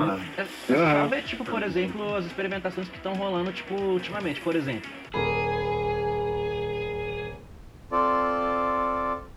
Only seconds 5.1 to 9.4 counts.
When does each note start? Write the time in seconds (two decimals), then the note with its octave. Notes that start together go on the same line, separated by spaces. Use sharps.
5.14 D#1 A#3 G#4 B5
7.92 C4 F4 A4 D5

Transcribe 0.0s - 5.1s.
parada. É, é só ver, tipo, por exemplo, as experimentações que estão rolando, tipo, ultimamente. Por exemplo,